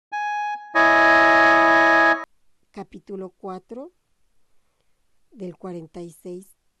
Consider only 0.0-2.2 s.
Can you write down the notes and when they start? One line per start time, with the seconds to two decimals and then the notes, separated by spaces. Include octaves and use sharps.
0.12 G#5
0.75 E4 C#5 D#5 G#5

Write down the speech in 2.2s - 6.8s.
capítulo 4, del 46